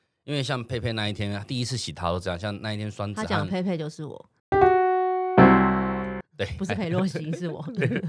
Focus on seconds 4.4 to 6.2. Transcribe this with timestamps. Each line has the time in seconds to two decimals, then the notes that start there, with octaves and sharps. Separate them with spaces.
4.52 G4
4.61 F#4
5.37 C2 C3 F#3 C4 E4